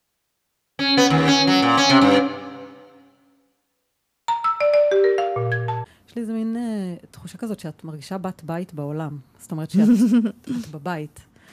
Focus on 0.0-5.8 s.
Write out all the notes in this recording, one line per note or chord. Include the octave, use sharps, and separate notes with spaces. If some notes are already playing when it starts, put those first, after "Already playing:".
C#4
B3
D#2
C#4
F#3
A#2
C#4
C3
G2
A#5
E6
D5
D5
G4
A#4
F5
A#2
G#6
A5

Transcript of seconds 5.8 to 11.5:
יש לי איזה מין אה, תחושה כזאת שאת מרגישה בת בית בעולם. זאת אומרת שאת את בבית.